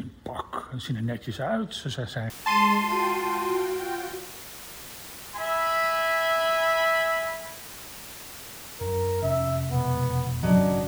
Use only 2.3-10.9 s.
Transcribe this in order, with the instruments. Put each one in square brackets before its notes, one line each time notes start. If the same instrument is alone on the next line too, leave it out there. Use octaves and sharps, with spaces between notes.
[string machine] G#3 [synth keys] A5 C6 D#7
[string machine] F4 F#4 G5
[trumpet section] E5 G#5 B5
[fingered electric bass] F#2 [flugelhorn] A#4
[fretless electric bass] F1 [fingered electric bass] C#4 [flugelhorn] E5
[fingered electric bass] E1 B2 [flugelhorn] B3
[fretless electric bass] G#1 F#2 C#3 [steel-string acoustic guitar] F#3 D#5 [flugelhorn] D4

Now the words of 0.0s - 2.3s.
in pak. Ze zien er netjes uit. Ze zijn